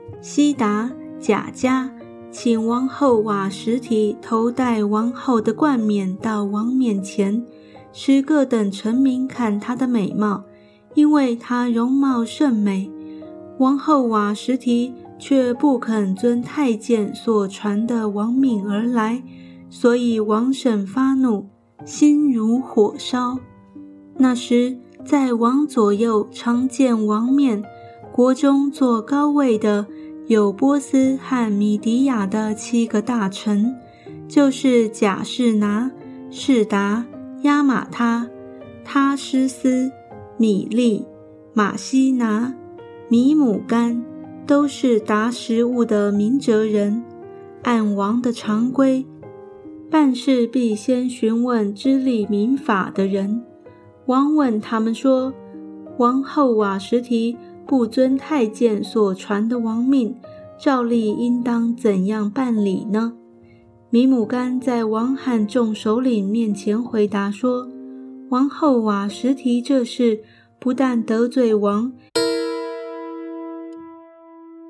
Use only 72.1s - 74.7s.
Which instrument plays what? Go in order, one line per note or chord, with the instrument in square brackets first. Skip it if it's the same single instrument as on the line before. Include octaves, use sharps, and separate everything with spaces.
[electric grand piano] E4 [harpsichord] A#4